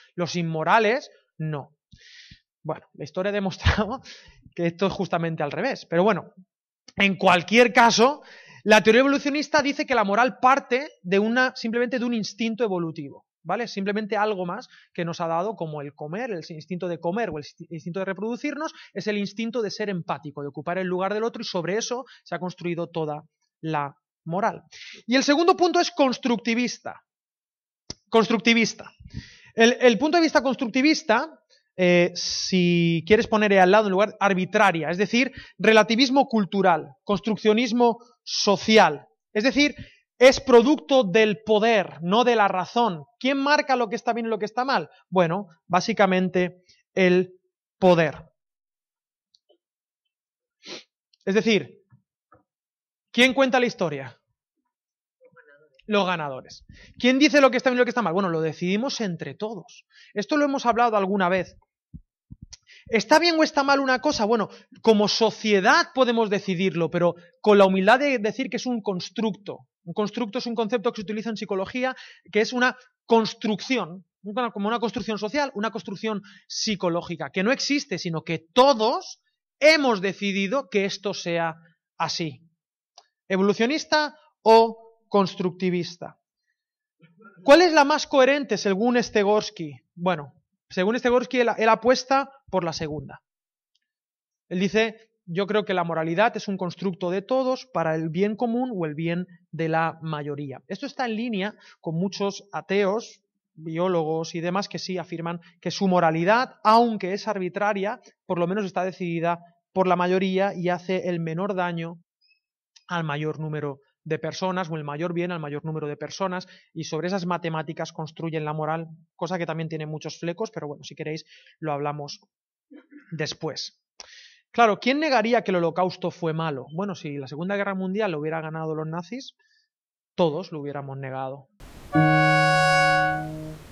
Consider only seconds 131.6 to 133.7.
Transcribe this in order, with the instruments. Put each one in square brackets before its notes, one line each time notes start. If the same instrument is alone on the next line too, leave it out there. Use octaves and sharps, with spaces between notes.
[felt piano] D#3 [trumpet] C#5 [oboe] F#5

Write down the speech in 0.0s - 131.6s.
Los inmorales, no. Bueno, la historia ha demostrado que esto es justamente al revés. Pero bueno, en cualquier caso, la teoría evolucionista dice que la moral parte de una, simplemente de un instinto evolutivo, ¿vale? Simplemente algo más que nos ha dado como el comer, el instinto de comer o el instinto de reproducirnos, es el instinto de ser empático, de ocupar el lugar del otro y sobre eso se ha construido toda la moral. Y el segundo punto es constructivista. Constructivista. El, el punto de vista constructivista eh, si quieres poner al lado en lugar arbitraria, es decir, relativismo cultural, construccionismo social, es decir, es producto del poder, no de la razón. ¿Quién marca lo que está bien y lo que está mal? Bueno, básicamente el poder. Es decir, ¿quién cuenta la historia? Los ganadores. ¿Quién dice lo que está bien y lo que está mal? Bueno, lo decidimos entre todos. Esto lo hemos hablado alguna vez. ¿Está bien o está mal una cosa? Bueno, como sociedad podemos decidirlo, pero con la humildad de decir que es un constructo. Un constructo es un concepto que se utiliza en psicología, que es una construcción, como una construcción social, una construcción psicológica, que no existe, sino que todos hemos decidido que esto sea así. ¿Evolucionista o constructivista? ¿Cuál es la más coherente según Stegorsky? Bueno, según este él, él apuesta por la segunda. Él dice, yo creo que la moralidad es un constructo de todos para el bien común o el bien de la mayoría. Esto está en línea con muchos ateos, biólogos y demás que sí afirman que su moralidad, aunque es arbitraria, por lo menos está decidida por la mayoría y hace el menor daño al mayor número de personas o el mayor bien al mayor número de personas y sobre esas matemáticas construyen la moral, cosa que también tiene muchos flecos, pero bueno, si queréis lo hablamos después. Claro, ¿quién negaría que el holocausto fue malo? Bueno, si la Segunda Guerra Mundial lo hubiera ganado los nazis, todos lo hubiéramos negado,